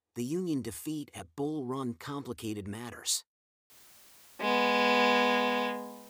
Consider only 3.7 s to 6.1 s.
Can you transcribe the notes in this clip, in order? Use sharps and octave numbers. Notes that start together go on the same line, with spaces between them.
G#3 B3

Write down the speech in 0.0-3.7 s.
The Union defeat at Bull Run complicated matters.